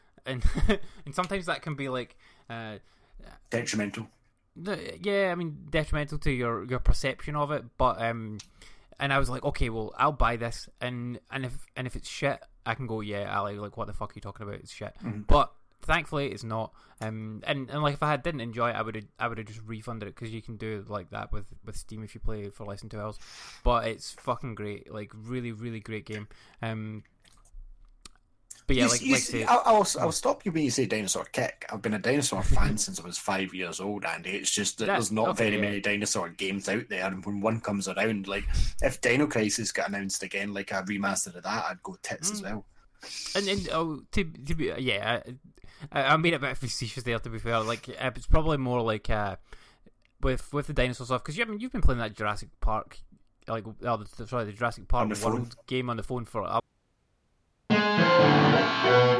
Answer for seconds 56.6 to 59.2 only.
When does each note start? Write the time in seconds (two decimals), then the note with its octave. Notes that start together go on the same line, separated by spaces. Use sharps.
57.71 G#3
57.98 E3 C5
58.19 F#2 D3
58.53 A#4 E5
58.84 F#4 B4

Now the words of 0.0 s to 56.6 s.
and and sometimes that can be like, uh, Detrimental. the- yeah, I mean detrimental to your your perception of it, but um, and I was like, okay, well, I'll buy this, and and if and if it's shit, I can go, yeah, Ali, like what the fuck are you talking about? It's shit, but. Thankfully, it's not. Um, and, and like if I had didn't enjoy it, I would have I would have just refunded it because you can do like that with, with Steam if you play for less than two hours. But it's fucking great, like really really great game. Um, but yeah, You- like you like say, I'll, I'll, I'll stop you when you say dinosaur kick. I've been a dinosaur fan since I was five years old, Andy. It's just that That- there's not okay, very yeah. many dinosaur games out there, and when one comes around, like if Dino Crisis got announced again, like a remaster of that, I'd go tits Mm. as well. And, and oh, to, to be yeah, I, I made it a bit facetious there. To be fair, like uh, it's probably more like uh, with with the dinosaur stuff because you I mean, you've been playing that Jurassic Park, like oh, the, sorry, the Jurassic Park the World game on the phone for a